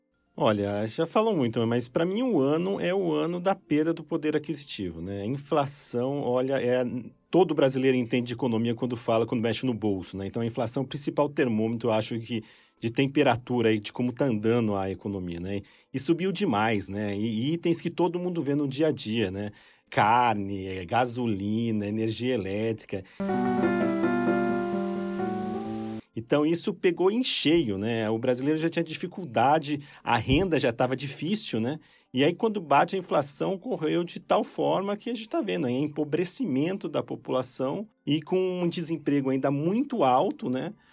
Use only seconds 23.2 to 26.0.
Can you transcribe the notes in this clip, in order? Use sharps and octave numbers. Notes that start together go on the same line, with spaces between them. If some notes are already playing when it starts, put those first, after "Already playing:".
Already playing: G3
F#4
B2
F#4
G3
F4
G3 E4
B2 F4
G3 F4
G3
G3
G3
A2 F#4
A2
G4
A2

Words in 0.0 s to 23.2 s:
Olha, já falou muito, mas para mim o ano é o ano da perda do poder aquisitivo, né? A inflação, olha, é todo brasileiro entende de economia quando fala, quando mexe no bolso, né? Então a inflação é o principal termômetro, eu acho que de temperatura aí, de como está andando a economia, né? E subiu demais, né? E itens que todo mundo vê no dia a dia, né? Carne, é, gasolina, energia elétrica.